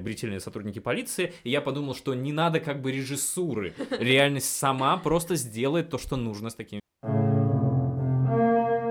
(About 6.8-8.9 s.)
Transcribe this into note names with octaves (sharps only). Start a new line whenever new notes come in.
A2 C#3
F1
C3
A#3